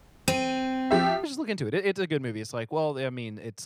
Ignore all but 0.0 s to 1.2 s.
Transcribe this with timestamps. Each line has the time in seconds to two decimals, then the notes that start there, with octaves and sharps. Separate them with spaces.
0.28 C4 D#7
0.91 F3 G4 E5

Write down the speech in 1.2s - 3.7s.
just look into it. it. It's a good movie. It's like, well, I mean, it's